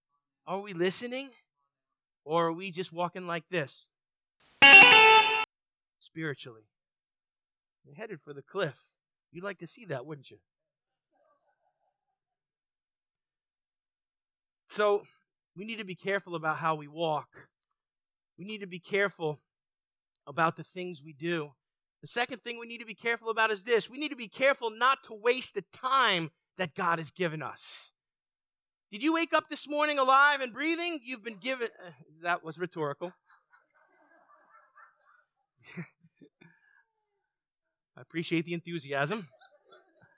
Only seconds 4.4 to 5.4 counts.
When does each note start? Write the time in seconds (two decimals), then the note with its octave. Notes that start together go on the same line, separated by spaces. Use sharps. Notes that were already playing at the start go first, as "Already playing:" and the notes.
4.63 C#4
4.73 G4
4.82 B4
4.92 A4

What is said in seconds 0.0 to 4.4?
Are we listening? Or are we just walking like this